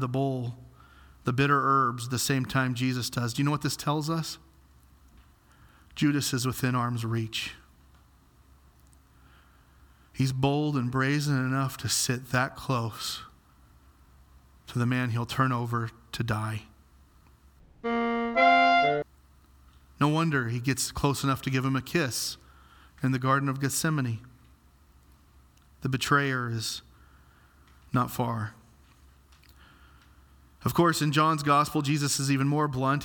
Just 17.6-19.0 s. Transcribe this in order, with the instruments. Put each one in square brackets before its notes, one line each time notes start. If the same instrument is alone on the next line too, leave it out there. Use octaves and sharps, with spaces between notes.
[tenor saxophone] A#3
[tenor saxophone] C4 [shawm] F5
[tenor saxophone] D3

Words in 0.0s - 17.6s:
the bowl, the bitter herbs, the same time Jesus does. Do you know what this tells us? Judas is within arm's reach. He's bold and brazen enough to sit that close to the man he'll turn over to die.